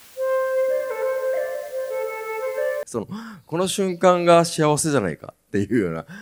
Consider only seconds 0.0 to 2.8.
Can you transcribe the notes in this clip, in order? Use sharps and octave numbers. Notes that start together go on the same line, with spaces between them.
C5
D5
C5
A4
C5
C5
F5
D5
C5
A4
A4
A4
C5
D5